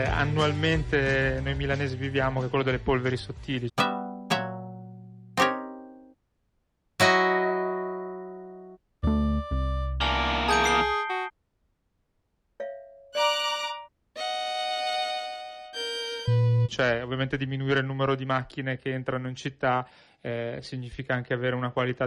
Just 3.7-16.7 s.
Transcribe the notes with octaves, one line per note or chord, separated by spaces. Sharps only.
G3 B3 F#4 E5
A#2 F#3 C#5 E5
C4 D#4 G4 A#4 C#5
F#3 E4 F#4 D#5
D2 A3 D5
C2
E2 A#3 D4 G#5
G#4 A5 G6 D7
D#6 C7 G7
F#4
C#5 E5 F5
D5 F5 A#5 D6 F#6
D#5 F#5
A#4 G6
A#2 B4